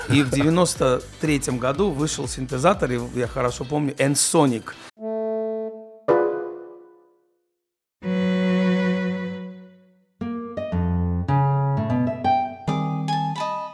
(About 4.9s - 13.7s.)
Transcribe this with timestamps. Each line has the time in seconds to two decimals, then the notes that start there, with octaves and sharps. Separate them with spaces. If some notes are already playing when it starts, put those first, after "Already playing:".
4.99 A3
6.08 F4 G#4 B4 D5
8.03 F#3 B4
10.21 A#3
10.57 D#5
10.72 F2
11.28 C#3
11.77 A2
11.90 B2
12.07 E5
12.24 G5
12.68 D#3 G3 C4 G#4 D6
13.08 G#5 A5
13.36 D#5 A5 B5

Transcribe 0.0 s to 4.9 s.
И в 93 году вышел синтезатор, и я хорошо помню, Ensonic